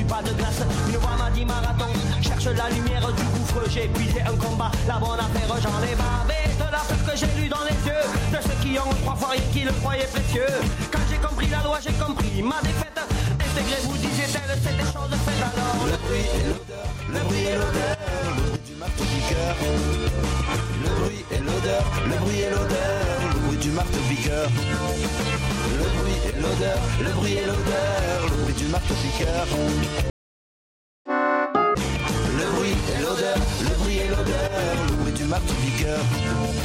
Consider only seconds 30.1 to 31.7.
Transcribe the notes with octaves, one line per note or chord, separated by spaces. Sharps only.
C4 D4 F#4
G#4 F5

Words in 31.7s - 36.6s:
Le bruit et l'odeur, le bruit et l'odeur, le bruit du marteau piqueur.